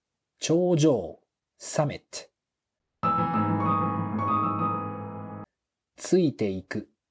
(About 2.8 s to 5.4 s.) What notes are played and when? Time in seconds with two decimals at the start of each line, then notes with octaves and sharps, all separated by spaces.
3.03 E3 E6
3.18 E3
3.34 G#2 E6
3.49 E3
3.60 C#6
3.65 E3 D#6
3.81 E3
3.97 E3
4.12 G#2
4.19 C#6
4.27 G#2 D#6
4.43 E3 E6
4.59 E3 D#6